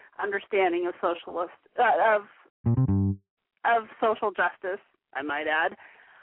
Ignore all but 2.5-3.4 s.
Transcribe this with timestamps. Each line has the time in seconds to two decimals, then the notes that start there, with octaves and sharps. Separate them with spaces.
2.66 A#2
2.77 C3
2.88 G2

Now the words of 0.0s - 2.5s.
understanding of socialist uh, of